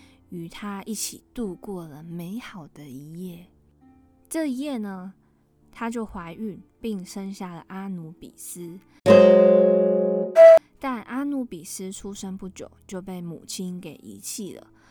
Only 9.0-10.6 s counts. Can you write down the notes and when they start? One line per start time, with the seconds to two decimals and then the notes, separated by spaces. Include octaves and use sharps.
9.06 F#3 G#3 C5
10.36 E5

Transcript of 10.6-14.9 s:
但阿努比斯出生不久就被母亲给遗弃了。